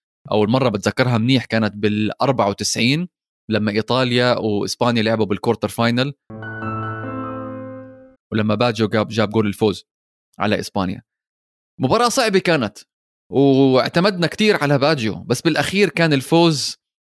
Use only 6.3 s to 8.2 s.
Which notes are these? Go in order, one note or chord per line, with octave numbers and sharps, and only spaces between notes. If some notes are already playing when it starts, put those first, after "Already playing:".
Already playing: A2
F#6
A2 E6
F#6
C4 E6
D#6